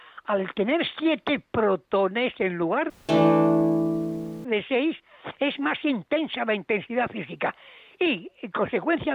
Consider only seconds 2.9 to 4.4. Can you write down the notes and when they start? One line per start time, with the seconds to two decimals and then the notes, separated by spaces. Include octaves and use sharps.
3.09 E3 A3 D4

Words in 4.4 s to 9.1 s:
de seis, es más intensa la intensidad física. Y en consecuencia